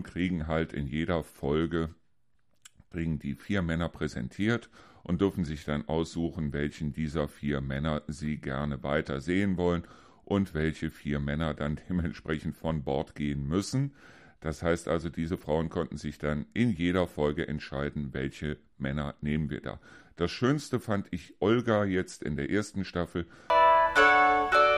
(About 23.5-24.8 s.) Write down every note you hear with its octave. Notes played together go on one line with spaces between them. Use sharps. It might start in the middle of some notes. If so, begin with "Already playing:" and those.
Already playing: E4 B4 D5 A5
D4 A4 C#5 F#5
F#4 A4 D5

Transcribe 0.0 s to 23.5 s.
kriegen halt in jeder Folge, kriegen die vier Männer präsentiert und dürfen sich dann aussuchen, welchen dieser vier Männer sie gerne weiter sehen wollen und welche vier Männer dann dementsprechend von Bord gehen müssen. Das heißt also, diese Frauen konnten sich dann in jeder Folge entscheiden, welche Männer nehmen wir da. Das Schönste fand ich Olga jetzt in der ersten Staffel,